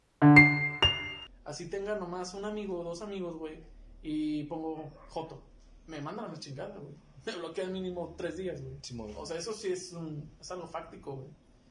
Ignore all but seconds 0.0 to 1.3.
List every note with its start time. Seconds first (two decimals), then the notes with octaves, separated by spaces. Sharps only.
0.22 D3
0.36 C7
0.82 F7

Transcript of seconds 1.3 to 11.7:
así tenga nomás un amigo o dos amigos, güey, y pongo Joto, me mandan a la chingada, güey. Me bloquean mínimo tres días, güey. O sea, eso sí es, un, es algo fáctico, güey.